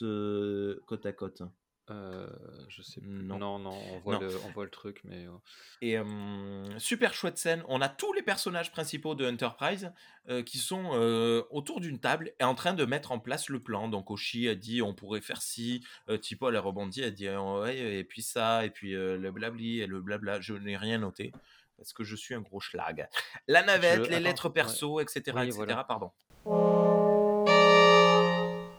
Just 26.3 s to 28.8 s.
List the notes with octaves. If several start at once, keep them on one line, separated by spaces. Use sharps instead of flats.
F3 G#3 D5
F3 G#4 D5 A#5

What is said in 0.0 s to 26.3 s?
euh, côte à côte? Euh, je sais. Non. Non, non, on, voit Non. Le, on voit le truc, mais. Et euh, super chouette scène. On a tous les personnages principaux de Enterprise euh, qui sont euh, autour d'une table et en train de mettre en place le plan. Donc Oshi a dit on pourrait faire ci. Tipo elle a rebondi, elle a dit ouais, et puis ça, et puis le blabli et le blabla. Je n'ai rien noté parce que je suis un gros schlag. La navette, Je- les attends, lettres ouais. perso, etc. Oui, etc. voilà. Pardon.